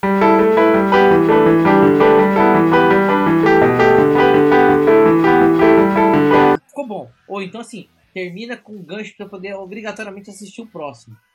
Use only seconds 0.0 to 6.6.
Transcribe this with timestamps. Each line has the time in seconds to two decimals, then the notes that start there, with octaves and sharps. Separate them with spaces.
0.03 G3
0.21 E4 A4
0.39 A3
0.57 E4 B4
0.74 G3
0.92 B3 G4 B4
1.11 E3
1.29 A3 D4 B4
1.46 E3
1.65 G3 D4 G4
1.82 D3
2.00 A3 D4 G4 B4
2.19 G3
2.36 B3 E4 A4
2.54 E3
2.71 B3 G4 B4
2.90 G3
3.09 D4 B4
3.26 E3
3.43 A3 G4
3.62 B2
3.79 A3 G4
3.98 D3
4.15 B3 G4 B4
4.34 D3
4.52 B3 G4
4.69 D3
4.87 A3 E4
5.05 E3
5.24 B3 G4
5.41 E3
5.59 A3 E4 G4
5.77 G3
5.96 E4 A4
6.13 D3
6.31 B3 D4 G4 B4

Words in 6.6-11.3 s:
Ficou bom. Ou então assim, termina com um gancho pra eu poder obrigatoriamente assistir o próximo.